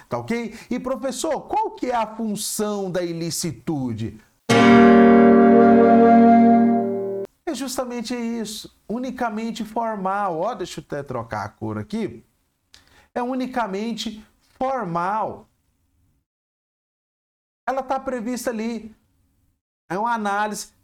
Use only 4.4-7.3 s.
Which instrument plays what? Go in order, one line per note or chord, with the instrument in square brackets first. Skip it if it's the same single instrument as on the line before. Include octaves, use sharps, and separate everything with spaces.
[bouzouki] A#2 G3 C#4 [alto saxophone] A#3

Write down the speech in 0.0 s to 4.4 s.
tá ok? E professor, qual que é a função da ilicitude?